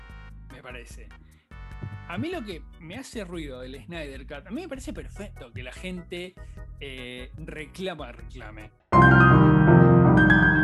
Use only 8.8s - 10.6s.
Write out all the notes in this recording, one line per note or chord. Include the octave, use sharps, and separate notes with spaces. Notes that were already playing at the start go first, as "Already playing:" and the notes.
C2 C3 F3 C6
G6
F6
D#6
D#2 D#3 G3
F2 C3 F3 A#3
A#1 G#2 D#3 G3
G6
G#6
D#3 G3 G6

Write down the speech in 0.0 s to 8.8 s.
Me parece. A mí lo que me hace ruido del Snyder Cut, a mí me parece perfecto que la gente eh, reclama, reclame.